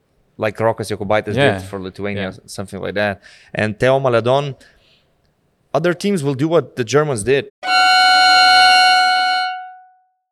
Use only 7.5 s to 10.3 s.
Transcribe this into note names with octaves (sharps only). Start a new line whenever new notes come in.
F#5 F6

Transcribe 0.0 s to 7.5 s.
like Rokas Jokubaitis Yeah. did for Lithuania, Yeah. something like that. And Teo Maledon, other teams will do what the Germans did.